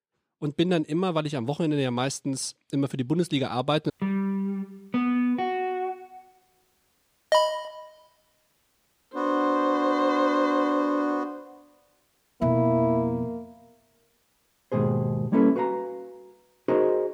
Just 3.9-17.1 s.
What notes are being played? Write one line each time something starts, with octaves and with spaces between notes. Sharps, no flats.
G3
B3
F#4
D#5 B5
B3 D4 F#4 C5
F2 B2 A#3 E4
D#2 G#2 B2 G#4 C5
G3 A#3 C#4 E4 A4 B4
F#4 B4 F5 G#5 A#5
D#4 F#4 G#4 A#4 C5 D#5